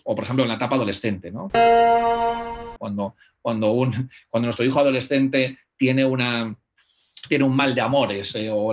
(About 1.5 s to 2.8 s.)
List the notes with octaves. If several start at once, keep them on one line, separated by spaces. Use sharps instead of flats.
A#3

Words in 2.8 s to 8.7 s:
Cuando, cuando, un, cuando nuestro hijo adolescente tiene, una, tiene un mal de amores eh, o